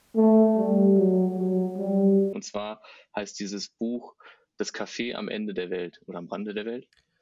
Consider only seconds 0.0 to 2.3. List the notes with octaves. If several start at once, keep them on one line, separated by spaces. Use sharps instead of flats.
A3
G3
F#3
F#3
G3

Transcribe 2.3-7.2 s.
Und zwar heißt dieses Buch Das Café am Ende der Welt oder am Rande der Welt.